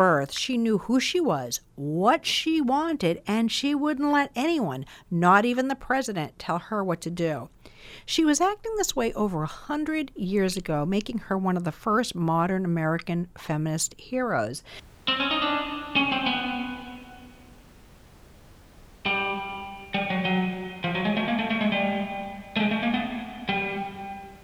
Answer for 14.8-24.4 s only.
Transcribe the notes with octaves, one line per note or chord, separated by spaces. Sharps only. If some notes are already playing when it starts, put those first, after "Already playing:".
C4
C#4
D#4
D4
C#4
C4
B3
G3
G3
F#3
F#3
F3
F#3
G#3
A3
A#3
A3
A3
G#3
G3
A3
G#3
A3
A#3
B3
G3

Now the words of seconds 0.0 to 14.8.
birth, she knew who she was, what she wanted, and she wouldn't let anyone, not even the president, tell her what to do. She was acting this way over a hundred years ago, making her one of the first modern American feminist heroes.